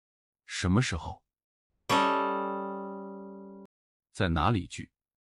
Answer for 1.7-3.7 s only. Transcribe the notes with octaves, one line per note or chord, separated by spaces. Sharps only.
G3 C#4 A4 D#5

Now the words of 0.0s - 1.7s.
什么时候，